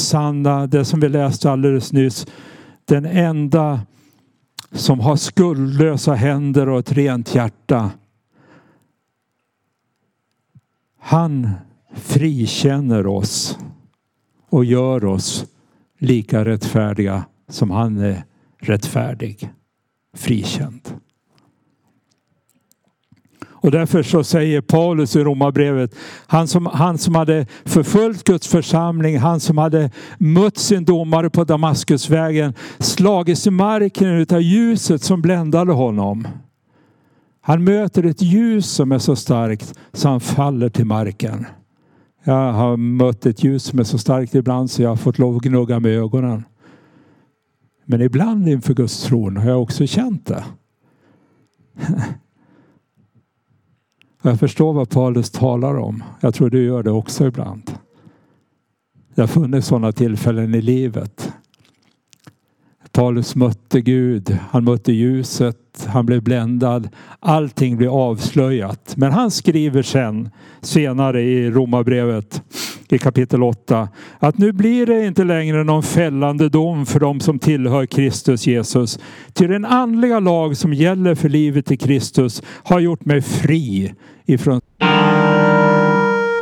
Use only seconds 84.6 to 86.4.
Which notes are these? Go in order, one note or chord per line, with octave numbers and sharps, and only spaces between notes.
D3 D#3 F3 G3 A#4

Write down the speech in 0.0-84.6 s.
sanna, det som vi läste alldeles nyss, den enda som har skuldlösa händer och ett rent hjärta. Han frikänner oss och gör oss lika rättfärdiga som han är rättfärdig. Frikänd. Och därför så säger Paulus i Romarbrevet, han som, han som hade förföljt Guds församling, han som hade mött sin domare på Damaskusvägen, slagits i marken utav ljuset som bländade honom. Han möter ett ljus som är så starkt så han faller till marken. Jag har mött ett ljus som är så starkt ibland så jag har fått lov att gnugga med ögonen. Men ibland inför Guds tron har jag också känt det. Jag förstår vad Paulus talar om. Jag tror du gör det också ibland. Det har funnits sådana tillfällen i livet. Paulus mötte Gud, han mötte ljuset, han blev bländad. Allting blev avslöjat. Men han skriver sen, senare i Romarbrevet i kapitel 8, att nu blir det inte längre någon fällande dom för dem som tillhör Kristus Jesus. Till den andliga lag som gäller för livet i Kristus har gjort mig fri ifrån